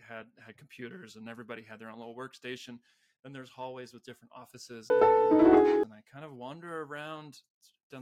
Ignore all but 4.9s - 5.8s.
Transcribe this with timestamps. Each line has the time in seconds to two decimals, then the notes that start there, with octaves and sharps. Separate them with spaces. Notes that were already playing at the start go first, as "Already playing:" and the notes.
Already playing: A4 B4
5.01 A4
5.31 D#4
5.39 E4
5.45 F#4
5.53 G#4